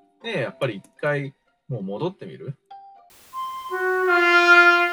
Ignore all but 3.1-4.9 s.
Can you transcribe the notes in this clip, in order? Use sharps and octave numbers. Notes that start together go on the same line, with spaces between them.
C6
F#4
F4 F6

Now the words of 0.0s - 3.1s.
やっぱり一回もう戻ってみる。